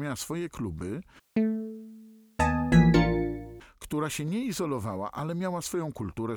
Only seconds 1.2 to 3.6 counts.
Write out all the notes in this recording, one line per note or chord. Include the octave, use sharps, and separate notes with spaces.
A3
D#2 B3 D#5 G#5 A5 D#6
A1 E3 F3 A#3 G#5 B6
A1 D4 F4 A#4 A6 C#7